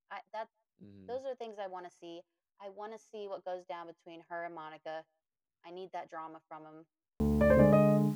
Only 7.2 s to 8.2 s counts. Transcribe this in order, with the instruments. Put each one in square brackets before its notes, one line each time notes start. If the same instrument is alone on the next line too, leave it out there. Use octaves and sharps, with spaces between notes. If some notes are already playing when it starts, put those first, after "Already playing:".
Already playing: [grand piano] D2
D5
C5
D3 G#3 D5
D#5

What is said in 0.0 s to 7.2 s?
I that Mhm. those are things I want to see. I want to see what goes down between her and Monica. I need that drama from them